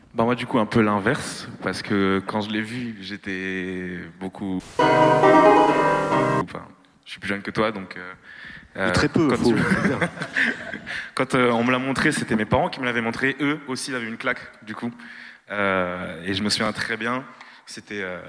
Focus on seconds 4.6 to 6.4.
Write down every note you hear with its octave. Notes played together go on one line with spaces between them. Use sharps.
C3 D#3 G3 B3 D#4 B4
B4
F3 C4 D#4 G4
D#4
G#4
B4
D#3 G3 C4
C3 D#3 G3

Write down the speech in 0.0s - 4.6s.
Bah moi du coup un peu l'inverse parce que quand je l'ai vu j'étais beaucoup,